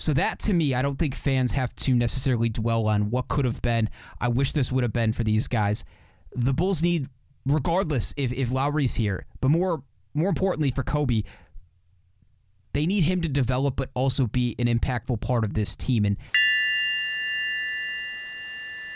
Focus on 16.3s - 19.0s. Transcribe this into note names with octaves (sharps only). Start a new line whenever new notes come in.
A6 B6 F7